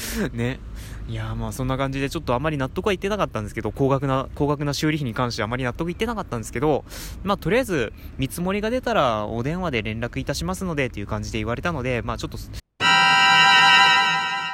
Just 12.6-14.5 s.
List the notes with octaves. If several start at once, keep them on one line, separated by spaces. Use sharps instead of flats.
G5 A#5 B5 E6 F6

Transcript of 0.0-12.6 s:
ね。いやまあそんな感じでちょっとあまり納得はいってなかったんですけど、高額な、高額な修理費に関してあまり納得いってなかったんですけど、まあとりあえず見積もりが出たらお電話で連絡いたしますのでっていう感じで言われたので、まあちょっと